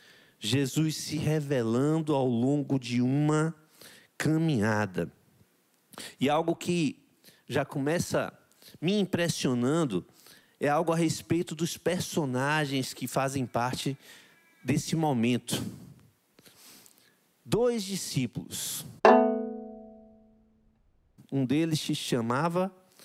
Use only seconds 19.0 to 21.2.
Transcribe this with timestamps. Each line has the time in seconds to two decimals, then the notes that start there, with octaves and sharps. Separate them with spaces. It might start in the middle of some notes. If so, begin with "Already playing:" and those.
19.05 A3 B3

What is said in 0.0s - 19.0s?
Jesus se revelando ao longo de uma caminhada. E algo que já começa me impressionando é algo a respeito dos personagens que fazem parte desse momento. Dois discípulos,